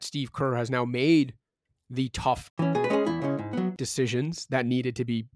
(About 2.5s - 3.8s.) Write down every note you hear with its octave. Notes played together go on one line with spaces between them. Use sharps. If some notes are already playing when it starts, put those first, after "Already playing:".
E3 C#4
B2 G#4
B4
G#3 C#4 G#4
E2 E4
C#3 G#3 C#4
G#2
F#3 B3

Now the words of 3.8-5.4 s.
decisions that needed to be